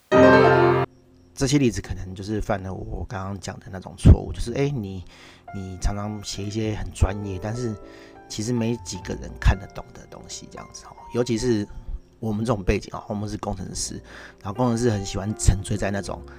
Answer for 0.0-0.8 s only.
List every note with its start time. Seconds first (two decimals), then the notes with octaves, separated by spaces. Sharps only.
0.12 F2 C3 G3 D#5
0.23 C5
0.33 A4
0.44 F4